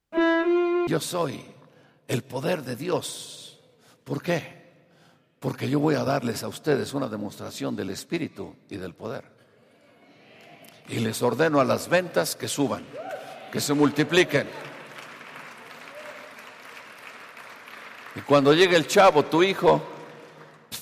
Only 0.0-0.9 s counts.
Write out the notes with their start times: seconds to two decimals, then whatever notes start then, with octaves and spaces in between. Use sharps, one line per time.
0.14 E4
0.46 F4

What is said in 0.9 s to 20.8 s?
yo soy el poder de Dios. ¿Por qué? Porque yo voy a darles a ustedes una demostración del Espíritu y del poder. Y les ordeno a las ventas que suban, que se multipliquen. Y cuando llegue el chavo, tu hijo, pues